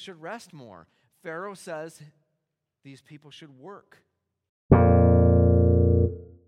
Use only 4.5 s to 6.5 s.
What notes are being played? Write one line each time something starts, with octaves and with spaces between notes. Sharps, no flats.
F2 A#2